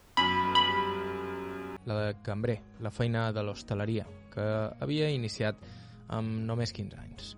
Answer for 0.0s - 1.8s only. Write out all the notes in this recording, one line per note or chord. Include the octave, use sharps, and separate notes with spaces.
F#2 B5
G1
B5
G3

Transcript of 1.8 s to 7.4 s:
la de cambrer, la feina de l'hostaleria, que havia iniciat amb només 15 anys.